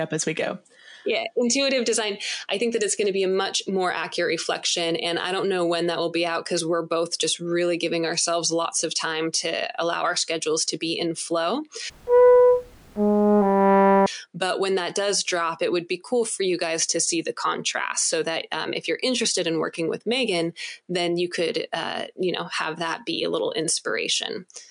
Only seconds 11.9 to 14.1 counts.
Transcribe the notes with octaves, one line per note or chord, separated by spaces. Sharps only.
B4
G#3
G3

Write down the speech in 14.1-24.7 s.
But when that does drop, it would be cool for you guys to see the contrast so that um, if you're interested in working with Megan, then you could, uh, you know, have that be a little inspiration